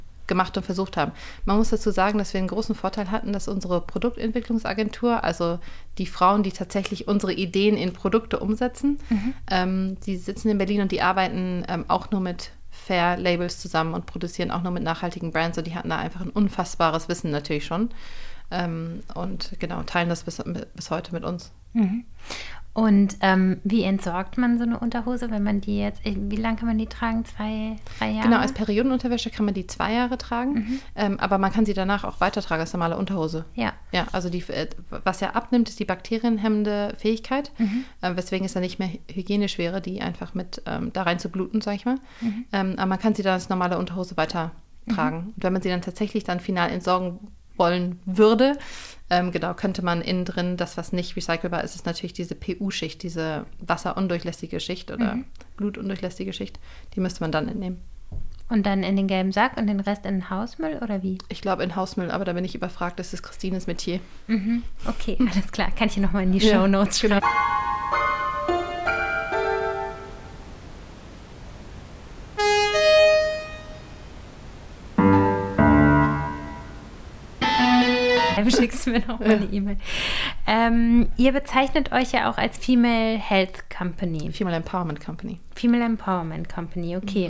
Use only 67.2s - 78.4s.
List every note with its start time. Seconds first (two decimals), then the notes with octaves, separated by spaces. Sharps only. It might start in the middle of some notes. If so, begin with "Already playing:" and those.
67.22 G#5 A#5 C6 C#6 F#6 C7
67.92 D5 C6 D#6 F#6 C7
68.48 F4
68.86 E5 G5 F6 F#6 D7
69.32 G4 A4 E5
72.38 G#4
72.74 D#5
74.98 G2
75.13 A5
75.58 D2
77.42 C4 A5
77.58 B3
77.81 B4
78.16 F#2 A#5